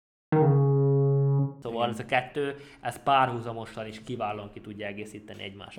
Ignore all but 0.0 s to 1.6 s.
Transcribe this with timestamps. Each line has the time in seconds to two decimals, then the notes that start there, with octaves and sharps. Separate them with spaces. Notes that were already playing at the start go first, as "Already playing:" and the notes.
0.32 D#3
0.42 C#3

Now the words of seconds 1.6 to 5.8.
Szóval Igen. ez a kettő, ez párhuzamosan is kiválóan ki tudja egészíteni egymást.